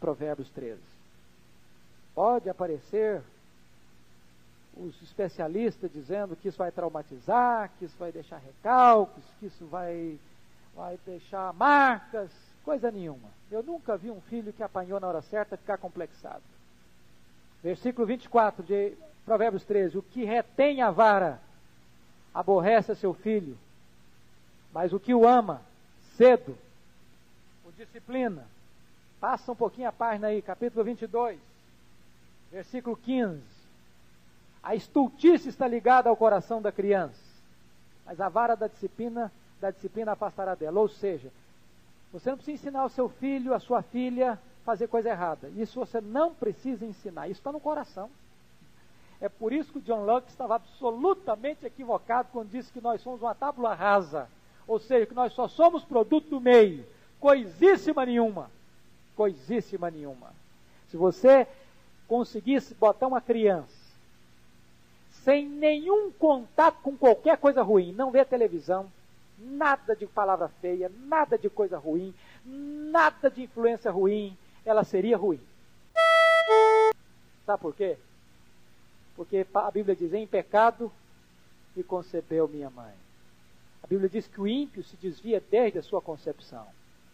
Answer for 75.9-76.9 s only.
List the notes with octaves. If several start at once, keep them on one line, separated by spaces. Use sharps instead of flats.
E5
A4